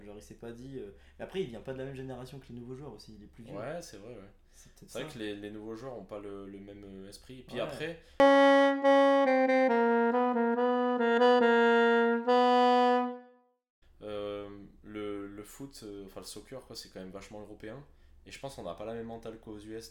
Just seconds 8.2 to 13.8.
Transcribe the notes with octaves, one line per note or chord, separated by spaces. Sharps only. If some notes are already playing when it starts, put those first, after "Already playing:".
Already playing: C#4
C#4
C4
C4
A#3
B3
A#3
B3
A#3
B3
A#3
B3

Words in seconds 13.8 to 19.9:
euh, le, le foot, enfin le soccer, quoi, c'est quand même vachement européen. Et je pense qu'on n'a pas la même mentale qu'aux US.